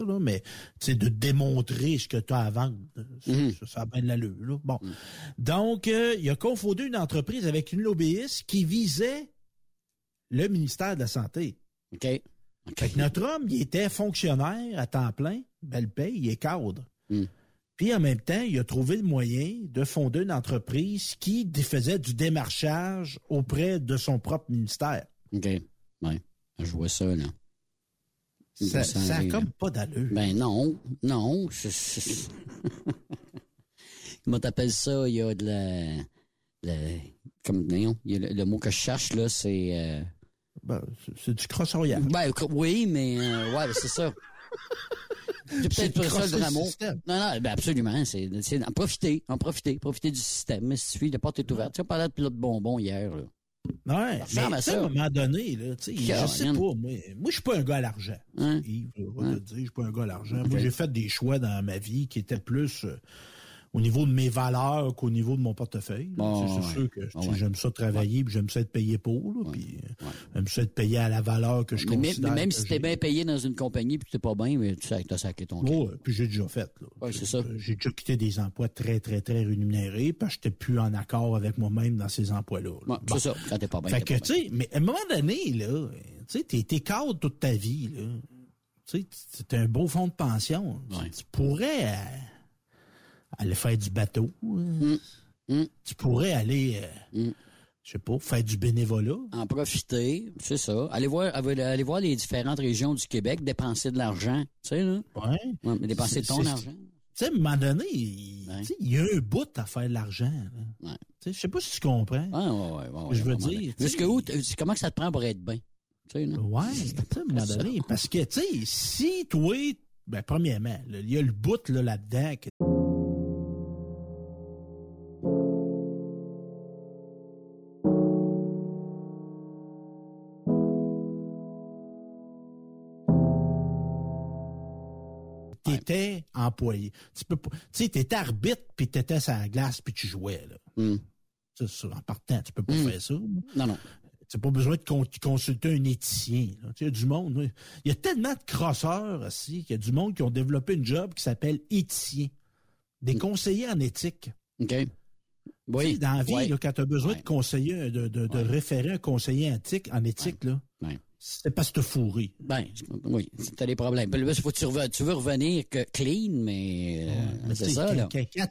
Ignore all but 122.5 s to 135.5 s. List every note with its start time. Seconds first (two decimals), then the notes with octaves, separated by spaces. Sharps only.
122.60 E2 C#3 F3
125.23 C#3 F3 A3
127.84 D#3 F#3 A3
130.46 E3 G#3 B3 E4
133.08 E2 C3 E3